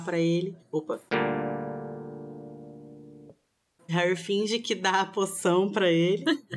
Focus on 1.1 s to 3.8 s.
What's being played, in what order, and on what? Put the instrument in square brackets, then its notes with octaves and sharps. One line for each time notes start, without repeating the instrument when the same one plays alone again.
[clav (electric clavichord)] D2 A#2 D3 G3 A#3